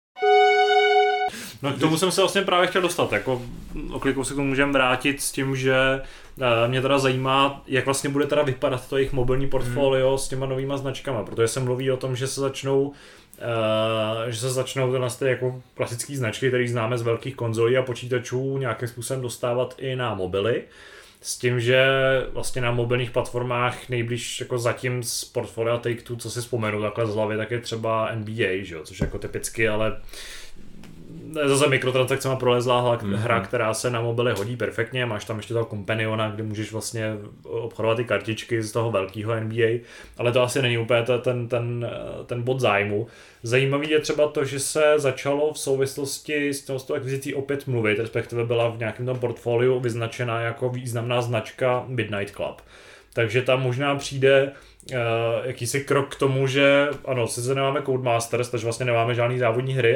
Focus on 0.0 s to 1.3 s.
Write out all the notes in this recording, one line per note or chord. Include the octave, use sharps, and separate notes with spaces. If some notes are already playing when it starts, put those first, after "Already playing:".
G#4 F#5